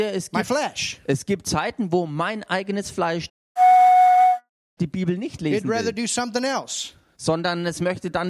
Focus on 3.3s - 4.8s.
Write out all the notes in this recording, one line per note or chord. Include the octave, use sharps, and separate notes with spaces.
F#5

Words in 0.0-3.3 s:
ihr, es gibt, es gibt Zeiten, wo mein eigenes Fleisch